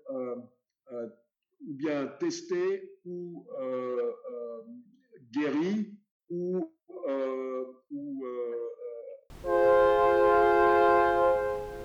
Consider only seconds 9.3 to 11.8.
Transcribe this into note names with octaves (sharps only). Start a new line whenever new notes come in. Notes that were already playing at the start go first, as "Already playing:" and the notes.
F4 G#4 C5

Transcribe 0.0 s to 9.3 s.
euh, euh, ou bien testé ou euh, guéri ou, ou